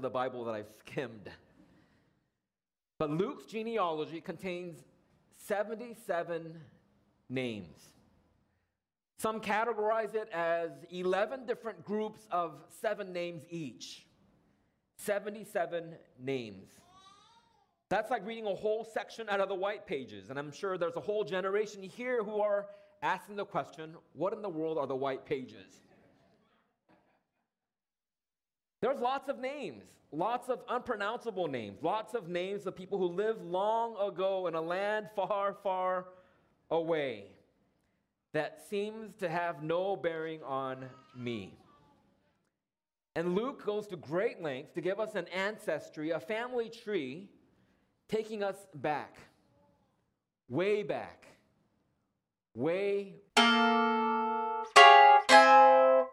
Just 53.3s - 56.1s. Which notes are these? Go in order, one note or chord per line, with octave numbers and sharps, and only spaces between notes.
A#3 A4
G4 G#4 C#5 F5
C4 E4 C5 G#5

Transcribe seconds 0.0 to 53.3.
the Bible that I've skimmed. But Luke's genealogy contains 77 names. Some categorize it as 11 different groups of seven names each. 77 names. That's like reading a whole section out of the white pages. And I'm sure there's a whole generation here who are asking the question what in the world are the white pages? There's lots of names, lots of unpronounceable names, lots of names of people who lived long ago in a land far, far away that seems to have no bearing on me. And Luke goes to great lengths to give us an ancestry, a family tree, taking us back, way back, way,